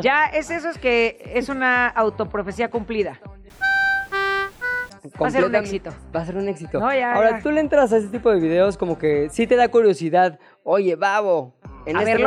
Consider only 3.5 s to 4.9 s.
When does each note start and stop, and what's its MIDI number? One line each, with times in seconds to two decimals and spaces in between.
3.62 4.01 79
4.13 4.43 67
4.62 4.82 71